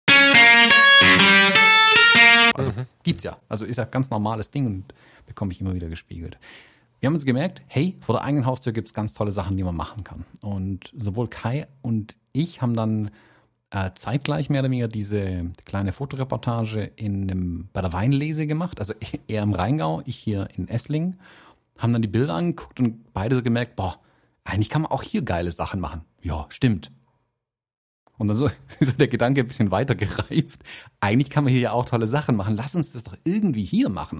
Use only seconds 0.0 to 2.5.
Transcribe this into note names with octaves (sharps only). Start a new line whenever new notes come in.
C#4
A#3
C#5
F#2
G3
A4
A#4
A#3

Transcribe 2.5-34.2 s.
Also gibt's ja. Also ist ja ganz normales Ding und bekomme ich immer wieder gespiegelt. wir haben uns gemerkt, hey, vor der eigenen Haustür gibt's ganz tolle Sachen, die man machen kann. Und sowohl Kai und ich haben dann äh, zeitgleich mehr oder weniger diese kleine Fotoreportage in einem, bei der Weinlese gemacht, also er im Rheingau, ich hier in Esslingen, haben dann die Bilder angeguckt und beide so gemerkt, boah, eigentlich kann man auch hier geile Sachen machen. Ja, stimmt. Und dann so ist der Gedanke ein bisschen weiter gereift. Eigentlich kann man hier ja auch tolle Sachen machen. Lass uns das doch irgendwie hier machen.